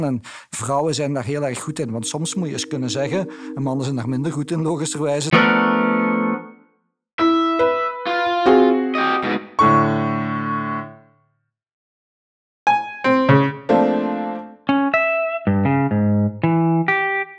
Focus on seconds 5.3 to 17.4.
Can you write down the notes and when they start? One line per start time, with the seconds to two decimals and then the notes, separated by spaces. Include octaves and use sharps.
5.33 F3 A3 B3 D4 A#4
7.19 E4 E5
7.59 B4
8.07 F4
8.46 C4 F#4 G#4
8.95 G4 D#5
9.24 G#2 B2
9.59 A2 D3 C#6
12.67 G#5
13.04 C4
13.29 C#3
13.69 F3 A3 A#3 C4 D4
14.69 C#4
14.94 E5
15.47 G2
15.65 C#3
15.91 G#2
16.43 E3
16.88 G4